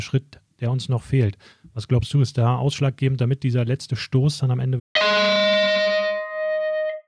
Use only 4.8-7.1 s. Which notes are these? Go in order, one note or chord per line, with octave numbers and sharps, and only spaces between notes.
D#5 C6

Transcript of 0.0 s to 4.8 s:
Schritt, der uns noch fehlt. Was glaubst du, ist da ausschlaggebend, damit dieser letzte Stoß dann am Ende